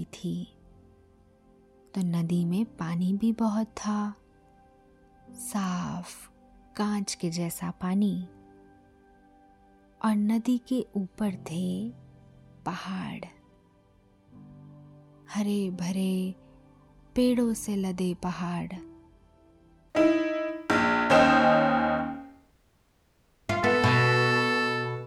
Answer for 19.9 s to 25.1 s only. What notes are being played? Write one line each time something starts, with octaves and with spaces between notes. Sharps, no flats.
D#4 E4
A#1
D#2 C#4 C5 D#5 G5 E7
F4
B3 A4
B2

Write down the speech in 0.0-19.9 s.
थी तो नदी में पानी भी बहुत था, साफ़ कांच के जैसा पानी। और नदी के ऊपर थे पहाड़। हरे भरे पेड़ों से लदे पहाड़।